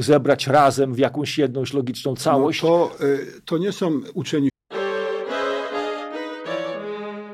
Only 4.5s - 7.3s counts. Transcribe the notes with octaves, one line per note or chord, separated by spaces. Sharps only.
G3 G4 A4 C5 C#5
C#4 G#4 B4 C5 D#5 E5
D4 G#4 D#5 F5
D#4 B4
E3 F3 C#5 D5
G#3